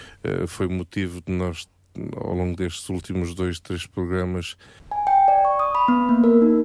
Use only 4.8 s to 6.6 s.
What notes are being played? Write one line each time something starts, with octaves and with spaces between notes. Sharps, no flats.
G#5
G5
D5
C#6
D#6
B5
B3
A#3
A#4
D#4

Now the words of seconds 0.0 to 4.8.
uh, foi motivo de nós, ao longo destes últimos dois, três programas,